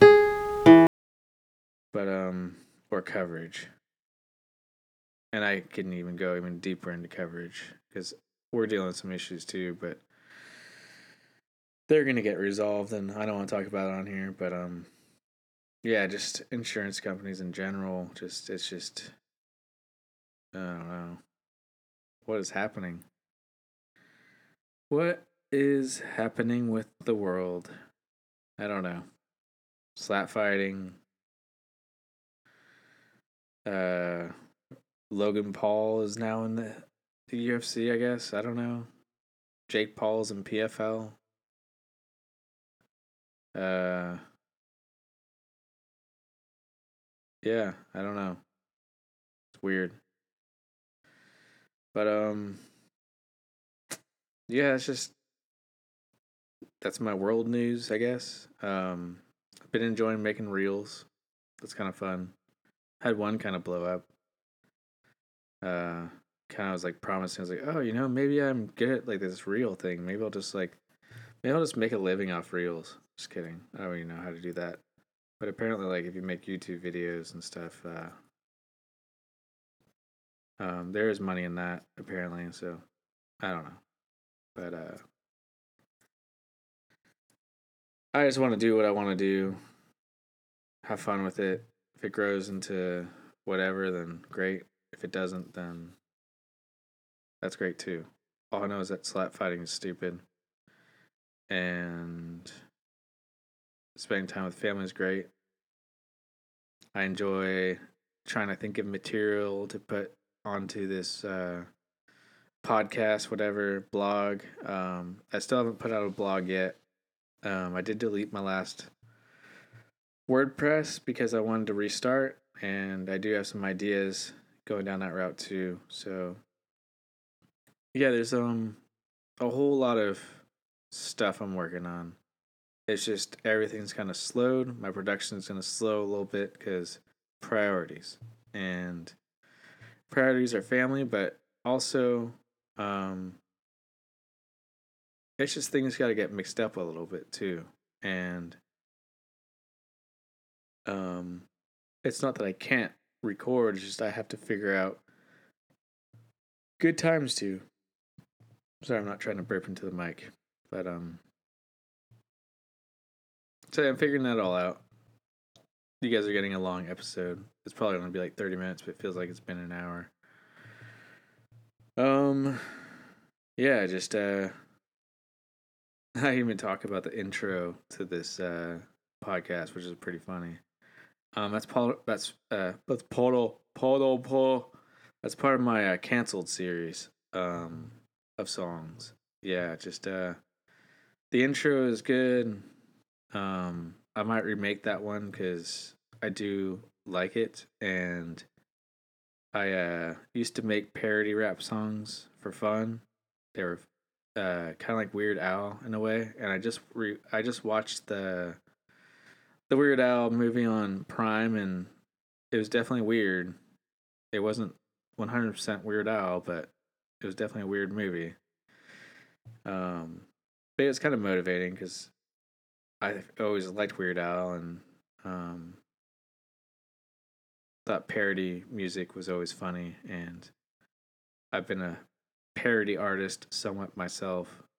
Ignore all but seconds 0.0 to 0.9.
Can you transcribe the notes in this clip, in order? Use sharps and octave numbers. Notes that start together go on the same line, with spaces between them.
G#4
E3